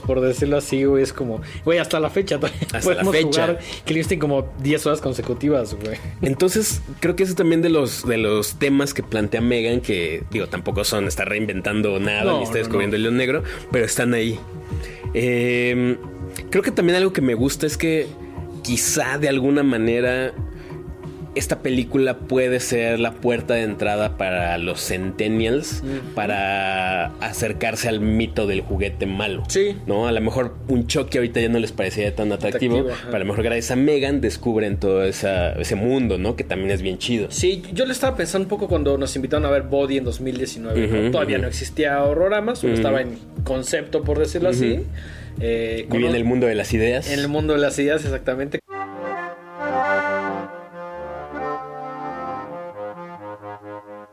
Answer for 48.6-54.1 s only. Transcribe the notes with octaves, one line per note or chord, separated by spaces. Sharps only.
G2 G4
F3
G4
F3 F4
F3
G2 D4
C4
G2 D4
G2
F3
F3
F3
D2
D3
D4
D3 C4
D3
F3
D2
G#2
F3
G#2
F3
G#2
G#2
G#2
G#2